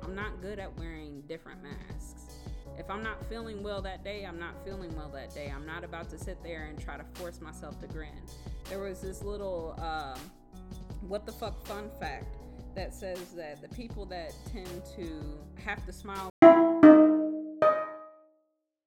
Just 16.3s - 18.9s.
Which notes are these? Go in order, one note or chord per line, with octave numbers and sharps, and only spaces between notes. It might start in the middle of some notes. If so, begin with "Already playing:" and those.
E4
D#4
D#5